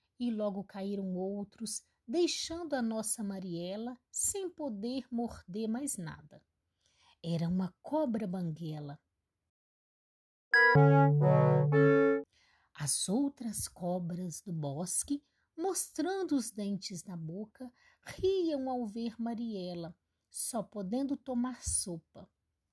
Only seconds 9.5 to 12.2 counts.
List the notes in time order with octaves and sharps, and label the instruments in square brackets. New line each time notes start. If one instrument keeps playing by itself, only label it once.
[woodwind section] B3 A#4 B5 [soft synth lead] G#6
[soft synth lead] D3 [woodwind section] C#4
[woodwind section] B2 F#3
C#4 A4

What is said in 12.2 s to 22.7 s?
As outras cobras do bosque mostrando os dentes na boca, riam ao ver Mariela, só podendo tomar sopa.